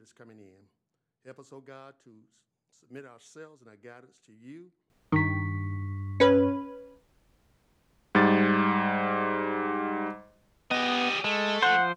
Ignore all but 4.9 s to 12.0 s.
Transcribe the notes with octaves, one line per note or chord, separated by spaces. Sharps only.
G2 D#3 C#6 B6
C#4 B4
G#2 G3 A6
G3 B3 D#5
G#3 A3
F3 C5 F#5